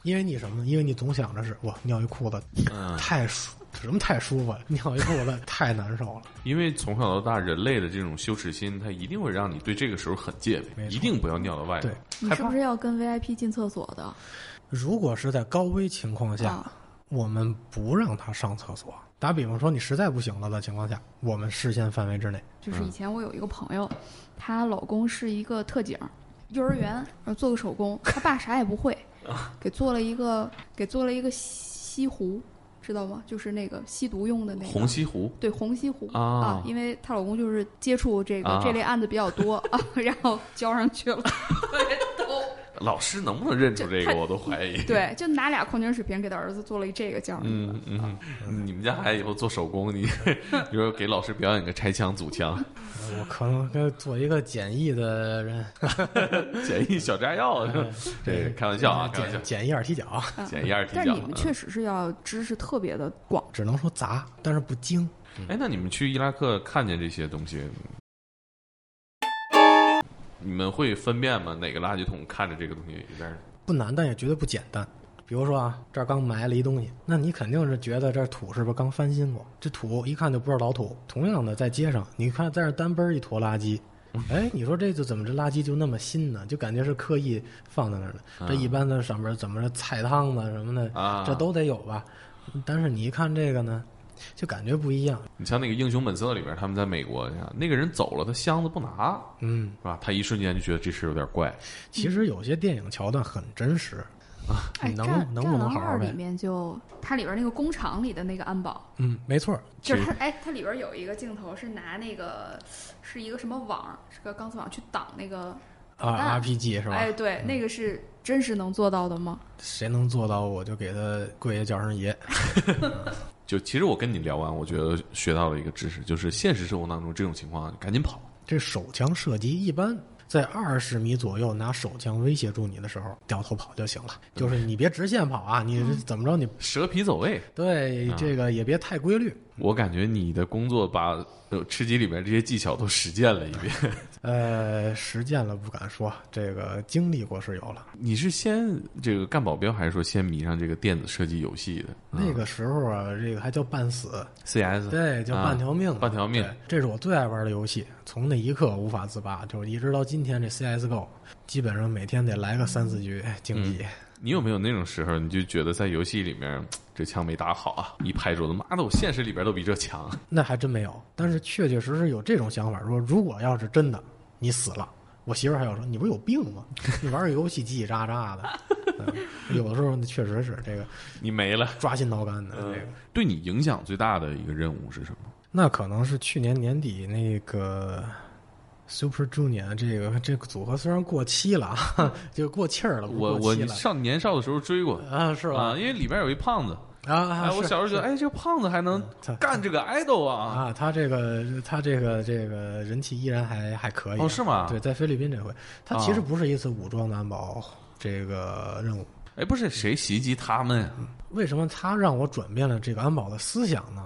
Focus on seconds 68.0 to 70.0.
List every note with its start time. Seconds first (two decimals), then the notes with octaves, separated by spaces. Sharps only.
69.22 A5
69.53 D#4 G#4 C#5 D5 A5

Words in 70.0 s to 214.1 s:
你们会分辨吗？哪个垃圾桶看着这个东西有点儿不难，但也绝对不简单。比如说啊，这儿刚埋了一东西，那你肯定是觉得这土是不是刚翻新过？这土一看就不是老土。同样的，在街上，你看在这单奔儿一坨垃圾，哎，你说这就怎么这垃圾就那么新呢？就感觉是刻意放在那儿的。这一般的上边怎么着菜汤子什么的，啊这都得有吧？但是你一看这个呢，就感觉不一样。你像那个《英雄本色》里边，他们在美国，你看那个人走了，他箱子不拿，嗯，是吧？他一瞬间就觉得这事有点怪。其实有些电影桥段很真实，哎，你能战能不能二里好好呗？面就它里边那个工厂里的那个安保，嗯，没错，就是它哎，它里边有一个镜头是拿那个是一个什么网，是个钢丝网去挡那个 啊，RPG 是吧？哎，对，那个是真是能做到的吗？谁能做到，我就给他跪下叫声爷。就其实我跟你聊完，我觉得学到了一个知识，就是现实生活当中这种情况赶紧跑。这手枪射击一般在二十米左右拿手枪威胁住你的时候，掉头跑就行了。就是你别直线跑啊，你是怎么着你蛇皮走位，对这个也别太规律。我感觉你的工作把呃吃鸡里面这些技巧都实践了一遍。呃，实践了不敢说，这个经历过是有了。你是先这个干保镖，还是说先迷上这个电子射击游戏的？那个时候啊，这个还叫半死，CS 对，叫半条命、啊半条命这是我最爱玩的游戏，从那一刻无法自拔，就是一直到今天这 CSGO，基本上每天得来个三四局竞技。你有没有那种时候，你就觉得在游戏里面这枪没打好啊？一拍桌子，妈的，我现实里边都比这强。那还真没有，但是确确实实有这种想法，说如果要是真的你死了，我媳妇儿还要说你不是有病吗？你玩个游戏叽叽喳喳的，嗯有的时候确实是这个你没了。抓心挠肝的。这个对你影响最大的一个任务是什么？那可能是去年年底那个 Super Junior 这个这个组合虽然过期了，啊，就过气儿了，我我上年少的时候追过啊是吧？啊，因为里边有一胖子，啊，哎，我小时候觉得，哎，这个胖子还能 干这个 idol 啊？啊，他这个他这个这个人气依然还还可以啊哦是吗对，在菲律宾这回，他其实啊不是一次武装的安保这个任务。哎，不是谁袭击他们呀？为什么他让我转变了这个安保的思想呢？